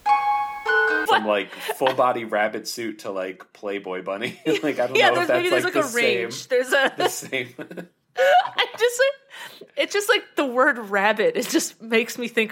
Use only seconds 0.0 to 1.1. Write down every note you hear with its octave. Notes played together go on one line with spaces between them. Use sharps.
G#5 C6 C#6
A4 C6 F#6
D#4 F#5 G6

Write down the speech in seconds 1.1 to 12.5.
from like full body rabbit suit to like Playboy bunny. like I don't yeah, know if that's maybe there's like, like, the a range. same. There's a The same. I just like it's just like the word rabbit. It just makes me think